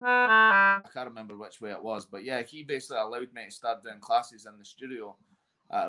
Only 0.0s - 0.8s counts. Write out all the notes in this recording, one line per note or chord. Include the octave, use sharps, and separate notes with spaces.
B3
A3
G3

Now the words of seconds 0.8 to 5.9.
I can't remember which way it was, but yeah, he basically allowed me to start doing classes in the studio at